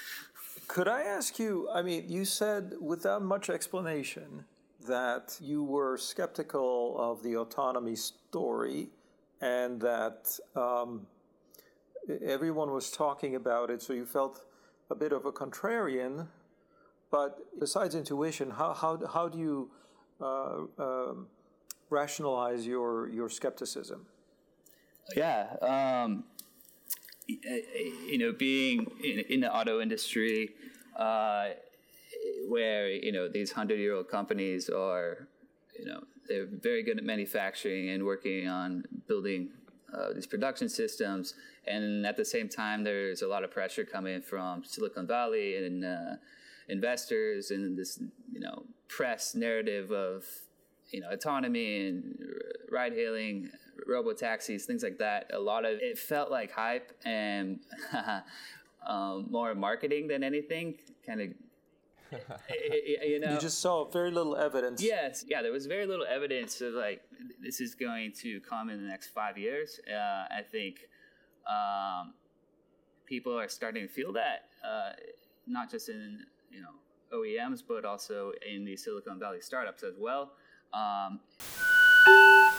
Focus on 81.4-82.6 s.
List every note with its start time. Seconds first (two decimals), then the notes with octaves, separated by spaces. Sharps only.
81.58 F#6
82.07 G4 A5